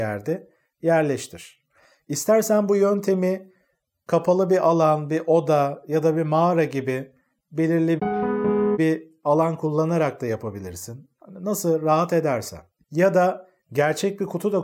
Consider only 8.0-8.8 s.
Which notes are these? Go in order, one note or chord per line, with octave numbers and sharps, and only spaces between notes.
G#3 F#5
B3
G#3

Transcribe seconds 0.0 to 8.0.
yerde yerleştir. İstersen bu yöntemi kapalı bir alan, bir oda ya da bir mağara gibi belirli